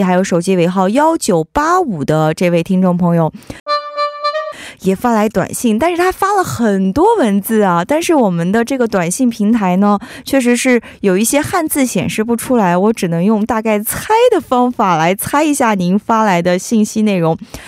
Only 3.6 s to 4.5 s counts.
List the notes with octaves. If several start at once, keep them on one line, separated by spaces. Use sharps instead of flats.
D5
D5
D5
D#5